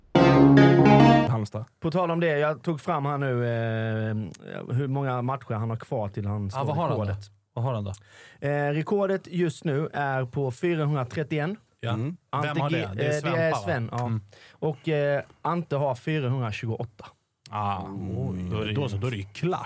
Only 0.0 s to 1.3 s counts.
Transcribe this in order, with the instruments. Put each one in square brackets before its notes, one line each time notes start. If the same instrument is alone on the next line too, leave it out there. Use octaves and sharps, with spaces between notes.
[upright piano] C#2 [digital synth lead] F3
[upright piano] C#3
[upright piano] F3 [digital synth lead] G#3
[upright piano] C#2
[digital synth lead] G#3
[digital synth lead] A#3 [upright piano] D#4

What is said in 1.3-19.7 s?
Halmstad. På tal om det, jag tog fram här nu eh, hur många matcher han har kvar till han Ja, slår vad har han då? rekordet. Vad har han då? Eh, rekordet just nu är på 431. Ja. Mm. Ante Vem har det? Det är eh, Svempa, det är? Sven, ja. Mm. Och eh, Ante har 428. Ah, Då, är det, då, så, då är det ju klart.